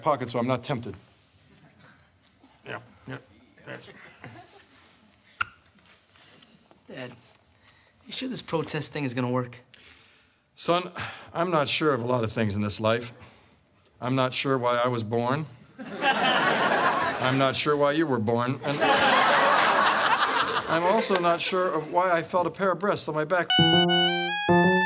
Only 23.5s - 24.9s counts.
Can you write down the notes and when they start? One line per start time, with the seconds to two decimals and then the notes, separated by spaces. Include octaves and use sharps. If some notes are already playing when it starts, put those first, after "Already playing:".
Already playing: F#5
23.59 E3
23.73 F3
23.88 F#5
24.08 G5
24.29 G#5
24.49 F3 A5
24.64 F#3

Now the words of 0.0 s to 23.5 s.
pocket so I'm not tempted. Yeah, yeah, that's Dad, you sure this protest thing is gonna work? Son, I'm not sure of a lot of things in this life. I'm not sure why I was born. I'm not sure why you were born. And I'm also not sure of why I felt a pair of breasts on my back